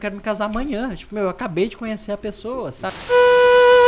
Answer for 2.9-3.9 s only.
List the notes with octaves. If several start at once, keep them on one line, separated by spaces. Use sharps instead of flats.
B4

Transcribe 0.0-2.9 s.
quero me casar amanhã. Tipo, meu, eu acabei de conhecer a pessoa, sabe?